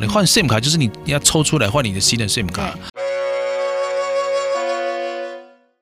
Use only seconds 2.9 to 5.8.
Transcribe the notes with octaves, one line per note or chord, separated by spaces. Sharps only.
B2 C#5
B3 F4